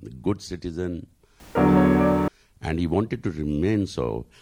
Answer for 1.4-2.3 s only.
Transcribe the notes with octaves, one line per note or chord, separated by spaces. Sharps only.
E2 D3 F#3 A#4
C#5
D5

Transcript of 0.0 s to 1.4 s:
good citizen,